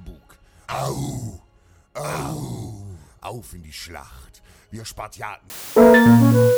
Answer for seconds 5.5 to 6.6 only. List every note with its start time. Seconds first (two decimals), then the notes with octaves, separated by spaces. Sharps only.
5.76 A#3 A4 B4 E5
5.94 A6
6.06 A#2
6.19 C#4
6.33 B4